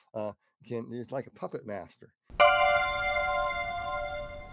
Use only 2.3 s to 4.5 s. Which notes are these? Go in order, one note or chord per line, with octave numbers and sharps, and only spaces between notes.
D5 F5 F#5 C6 F6 C7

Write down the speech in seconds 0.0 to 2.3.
uh, can it's like a puppet master.